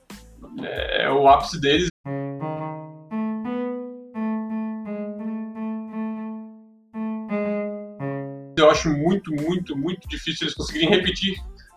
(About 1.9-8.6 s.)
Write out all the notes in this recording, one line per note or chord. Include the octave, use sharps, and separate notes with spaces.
C#3
D#3
A3
B3
A3
A3
G#3
A3
A3
A3
A3
G#3
C#3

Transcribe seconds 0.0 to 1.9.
é, é, o ápice deles.